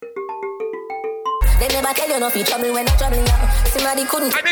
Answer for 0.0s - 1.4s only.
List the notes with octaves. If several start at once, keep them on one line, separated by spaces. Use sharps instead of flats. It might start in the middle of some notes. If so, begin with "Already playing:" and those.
A#4
G4
A5
G4
A4
F4
G5
A4
C6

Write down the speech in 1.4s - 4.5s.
They never tell you no fi trouble when I'm troubling you. Somebody couldn't. And they